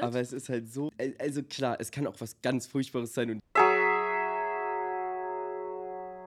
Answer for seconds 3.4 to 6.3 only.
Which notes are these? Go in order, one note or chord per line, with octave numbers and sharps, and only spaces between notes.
F#3 G#4 E5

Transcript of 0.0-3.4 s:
Aber es ist halt so, also klar, es kann auch was ganz Furchtbares sein und